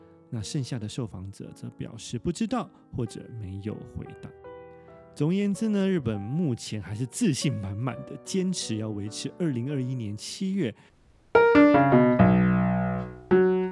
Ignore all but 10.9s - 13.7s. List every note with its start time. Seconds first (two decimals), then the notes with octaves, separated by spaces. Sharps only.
11.35 A#4
11.55 D4
11.74 C#3
11.92 B2
12.19 B1
13.31 F#3